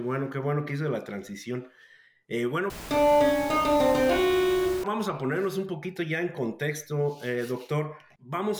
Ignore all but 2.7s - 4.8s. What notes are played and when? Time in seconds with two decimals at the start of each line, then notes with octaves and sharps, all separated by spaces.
2.91 D4
3.21 C#4
3.50 D#4
3.65 D4
3.80 C4
3.95 C4
4.09 F4 F#4